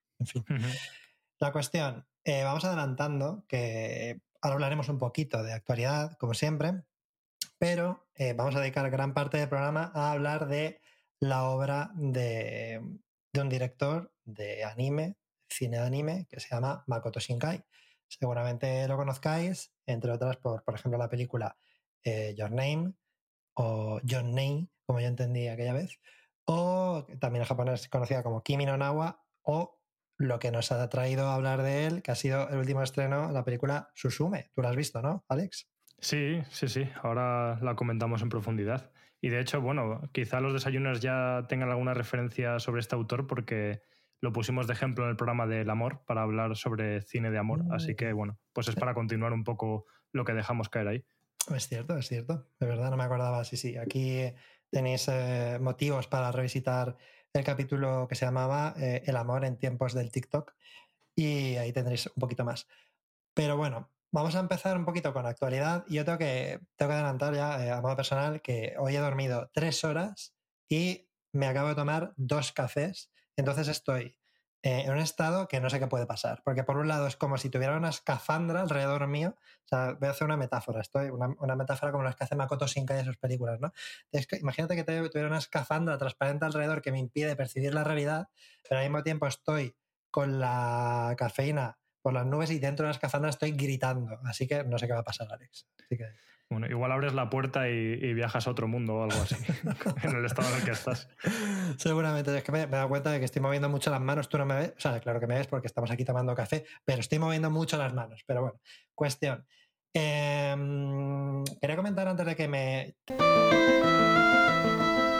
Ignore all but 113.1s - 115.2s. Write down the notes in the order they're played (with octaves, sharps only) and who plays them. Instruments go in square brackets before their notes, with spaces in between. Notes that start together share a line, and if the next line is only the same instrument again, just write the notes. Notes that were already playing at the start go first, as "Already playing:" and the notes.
Already playing: [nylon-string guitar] C4
[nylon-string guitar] E3 [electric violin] D5
[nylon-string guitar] A3
[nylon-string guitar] E4 [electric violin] C5
[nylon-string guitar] C4
[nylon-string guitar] E3 [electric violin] E5
[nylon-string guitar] A3
[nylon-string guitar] E4 [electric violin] F5
[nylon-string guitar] C4
[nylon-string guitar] E3 [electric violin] E5
[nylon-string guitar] A3
[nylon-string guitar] E4 [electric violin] E5
[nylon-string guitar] C4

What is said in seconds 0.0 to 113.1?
En fin. La cuestión, eh, vamos adelantando que ahora hablaremos un poquito de actualidad, como siempre, pero eh, vamos a dedicar gran parte del programa a hablar de la obra de, de un director de anime, cine de anime, que se llama Makoto Shinkai. Seguramente lo conozcáis, entre otras por, por ejemplo, la película eh, Your Name o John Name, como yo entendí aquella vez, o también en japonés conocida como Kimi no Nawa, o lo que nos ha traído a hablar de él, que ha sido el último estreno, la película Susume. Tú la has visto, ¿no, Alex? Sí, sí, sí. Ahora la comentamos en profundidad. Y de hecho, bueno, quizá los desayunos ya tengan alguna referencia sobre este autor porque lo pusimos de ejemplo en el programa del amor para hablar sobre cine de amor. Mm. Así que, bueno, pues es para continuar un poco lo que dejamos caer ahí. Es cierto, es cierto. De verdad no me acordaba. Sí, sí. Aquí tenéis eh, motivos para revisitar el capítulo que se llamaba eh, El amor en tiempos del TikTok y ahí tendréis un poquito más. Pero bueno, vamos a empezar un poquito con la actualidad. Y yo tengo que, tengo que adelantar ya eh, a modo personal que hoy he dormido tres horas y me acabo de tomar dos cafés. Entonces estoy eh, en un estado que no sé qué puede pasar. Porque por un lado es como si tuviera una escafandra alrededor mío. O sea, voy a hacer una metáfora. Estoy, una, metáfora como las que hace Makoto Shinkai en sus películas, ¿no? Imagínate que tuviera una escafandra transparente alrededor que me impide percibir la realidad, pero al mismo tiempo estoy con la cafeína por las nubes y dentro de la escafandra estoy gritando. Así que no sé qué va a pasar, Alex. Así que Bueno, igual abres la puerta y, viajas a otro mundo o algo así, en el estado en el que estás. Seguramente, es que me, me dado cuenta de que estoy moviendo mucho las manos, tú no me ves, o sea, claro que me ves porque estamos aquí tomando café, pero estoy moviendo mucho las manos. Pero bueno, cuestión. Em, quería comentar antes de que me.